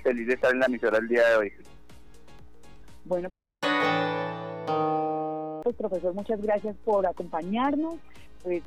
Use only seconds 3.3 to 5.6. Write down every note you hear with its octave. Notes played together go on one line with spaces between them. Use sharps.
D4 F#4 B4 C#5 D#5
A2 E3 G5 A5
D#3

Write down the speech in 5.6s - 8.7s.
pues profesor, muchas gracias por acompañarnos pues